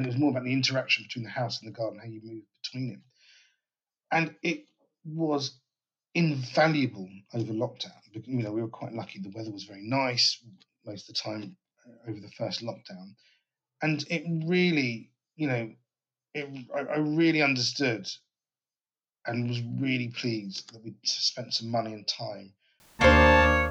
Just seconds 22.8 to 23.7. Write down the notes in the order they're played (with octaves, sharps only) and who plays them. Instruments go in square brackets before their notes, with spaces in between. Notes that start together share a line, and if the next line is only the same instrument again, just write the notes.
[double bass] D#2 D4 [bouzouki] A#3 C5 [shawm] C#5 [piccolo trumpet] A5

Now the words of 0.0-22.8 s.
it was more about the interaction between the house and the garden, how you move between them, and it was invaluable over lockdown. You know, we were quite lucky; the weather was very nice most of the time uh, over the first lockdown, and it really, you know, it, I, I really understood and was really pleased that we spent some money and time